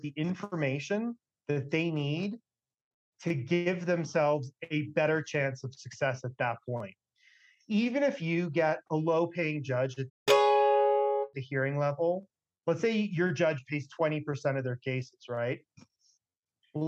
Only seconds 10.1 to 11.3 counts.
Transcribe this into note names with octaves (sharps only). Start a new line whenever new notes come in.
G#4 B4 C#5